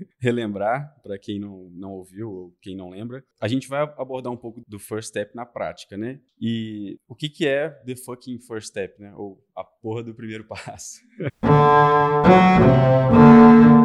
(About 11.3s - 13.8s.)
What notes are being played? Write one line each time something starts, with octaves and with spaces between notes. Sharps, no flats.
D3
F#3
C3
D3 A#3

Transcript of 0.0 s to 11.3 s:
relembrar, para quem não, não ouviu ou quem não lembra. A gente vai abordar um pouco do first step na prática, né? E o que, que é the fucking first step, né? Ou a porra do primeiro passo.